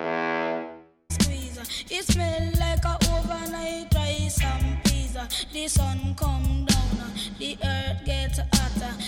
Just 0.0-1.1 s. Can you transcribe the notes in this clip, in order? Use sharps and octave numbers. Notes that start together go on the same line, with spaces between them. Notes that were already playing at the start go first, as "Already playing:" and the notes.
Already playing: E2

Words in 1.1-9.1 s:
squeeze. It smell like a overnight rice and peas. The sun come down, the earth get hotter.